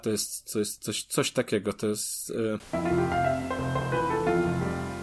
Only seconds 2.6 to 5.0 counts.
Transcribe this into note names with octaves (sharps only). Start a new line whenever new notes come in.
F2 E4
F1 F4
G4
F1 F5
C3 E5
C3
C5
F1
F1 C5
E3 B4
E3 A4
F2 F4
F1
G3